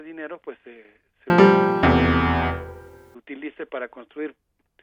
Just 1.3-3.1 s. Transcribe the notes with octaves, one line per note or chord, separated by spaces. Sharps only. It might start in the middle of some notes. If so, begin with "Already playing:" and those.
Already playing: F3
G3
F1 E2 C3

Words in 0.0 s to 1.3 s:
dinero pues se